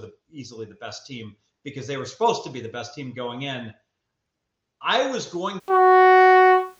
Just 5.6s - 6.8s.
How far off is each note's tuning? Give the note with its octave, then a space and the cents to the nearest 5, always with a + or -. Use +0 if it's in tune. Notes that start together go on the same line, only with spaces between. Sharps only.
F#4 +5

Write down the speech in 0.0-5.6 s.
the, easily the best team because they were supposed to be the best team going in. I was going